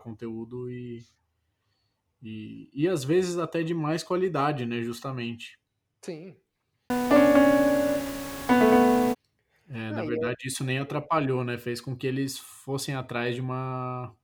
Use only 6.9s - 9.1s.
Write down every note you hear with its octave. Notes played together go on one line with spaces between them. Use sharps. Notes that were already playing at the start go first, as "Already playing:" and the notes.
Already playing: B3
D4
C#4
C#4
B3
A3
B3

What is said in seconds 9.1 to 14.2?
É, na e verdade, isso nem atrapalhou, né? Fez com que eles fossem atrás de uma.